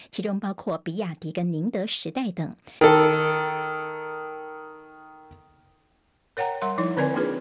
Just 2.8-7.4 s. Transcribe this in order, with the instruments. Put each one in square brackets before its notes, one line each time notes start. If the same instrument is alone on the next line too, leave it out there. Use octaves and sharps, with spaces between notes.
[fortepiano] D#3 A4
[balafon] A#4 C#5 F#5 G5 A#5
G3 A#4 F#5 C6
F3 D#4 E4 C#5
D3 C4 A#4 B4 D5 G#5
A#3 D4 D#4 F4 G#4 B4